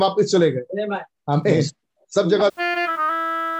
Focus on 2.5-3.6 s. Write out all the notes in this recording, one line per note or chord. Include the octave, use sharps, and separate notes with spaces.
F4
F4
E4
D#4
E4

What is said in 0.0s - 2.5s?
वापस चले गए। हमें सब जगह